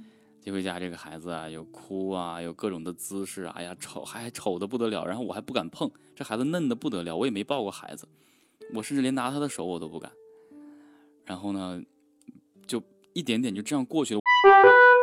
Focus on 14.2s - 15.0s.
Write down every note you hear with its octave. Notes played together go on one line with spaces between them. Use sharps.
B5
G4
B4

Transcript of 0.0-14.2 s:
接回家这个孩子啊，有哭啊，有各种的姿势啊，哎呀，丑还丑的不得了，然后我还不敢碰，这孩子嫩的不得了，我也没抱过孩子，我甚至连拿他的手我都不敢。然后呢，一点点就这样过去了。